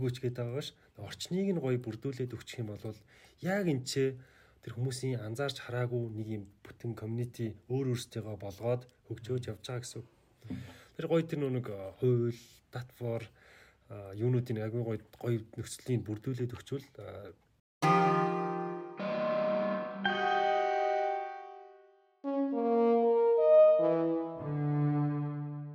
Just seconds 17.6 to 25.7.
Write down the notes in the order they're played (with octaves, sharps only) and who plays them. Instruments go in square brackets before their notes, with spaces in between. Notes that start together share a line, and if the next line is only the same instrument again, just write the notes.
[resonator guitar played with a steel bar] D#3 F3 G4
[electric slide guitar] G3 B3 D#5
[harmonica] F#4 G4 [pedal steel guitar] D#5 G5
[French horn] C#4
A#3
A#4
D#5
E3
[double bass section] D3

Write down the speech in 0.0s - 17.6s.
өгөөч гэдэг байгаа ш орчныг нь гоё бүрдүүлээд өгчих юм бол яг энэ ч тэр хүмүүсийн анзаарч хараагүй нэг юм бүтэн community өөр өөрсдийгөө болгоод хөгжөөж явж байгаа гэсэн. Тэр гоё тэр нэг хууль, платформ юунуудын агүй гоё гоё нөхцөлийн бүрдүүлээд өгчвөл